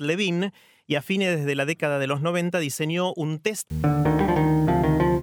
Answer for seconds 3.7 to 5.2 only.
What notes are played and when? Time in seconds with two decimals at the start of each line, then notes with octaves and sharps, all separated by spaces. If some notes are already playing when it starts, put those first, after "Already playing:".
Already playing: D#2
3.84 D3
4.05 D2 D3 D#3
4.20 G3
4.28 F3
4.36 D#3
4.67 D2 C3 F3
4.84 D#3
5.00 F3